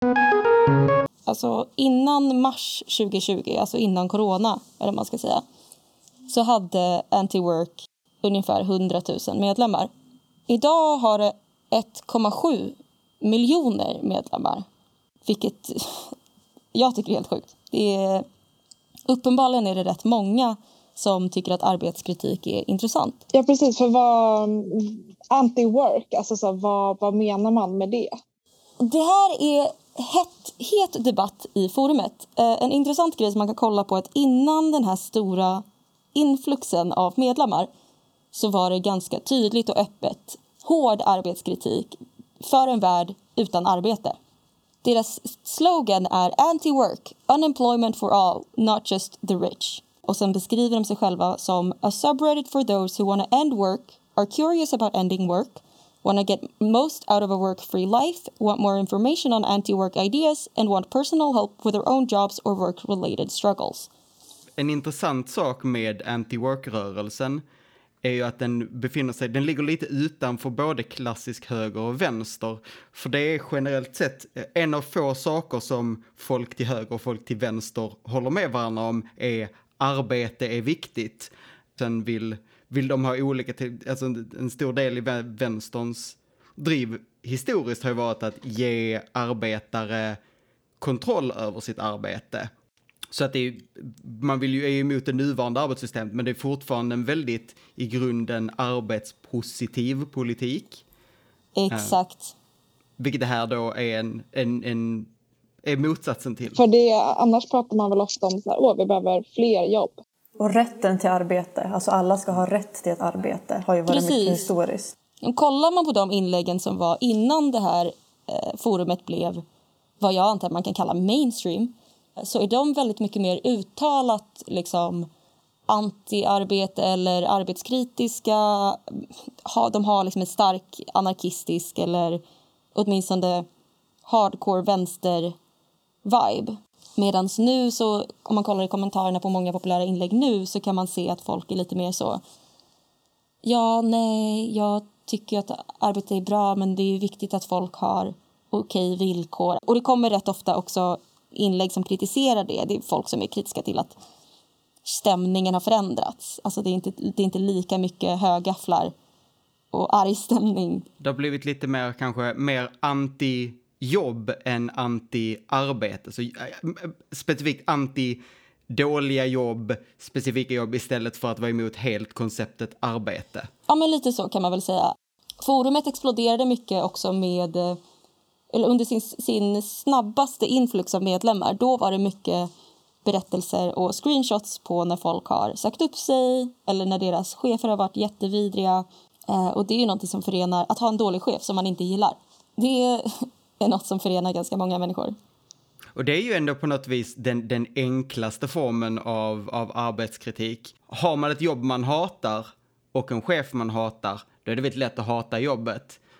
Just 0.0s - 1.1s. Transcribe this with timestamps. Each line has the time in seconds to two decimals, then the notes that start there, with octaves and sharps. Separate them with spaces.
0.02 B3
0.16 G#5
0.32 G#4
0.45 A#4
0.67 C#3
0.88 C#5